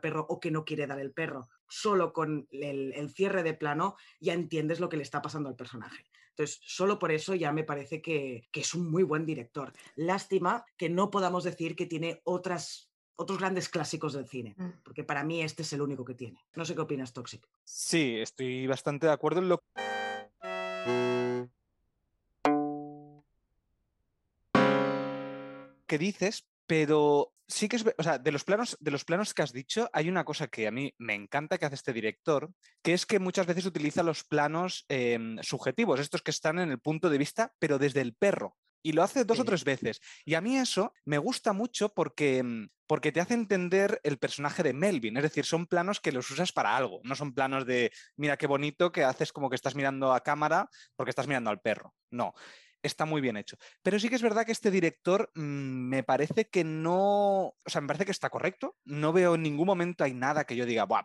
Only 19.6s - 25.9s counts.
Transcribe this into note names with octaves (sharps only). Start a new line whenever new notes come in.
G#2 A#3 G5
F#3 E5
B2
D3
C#3 G3 G#3 C4 C#4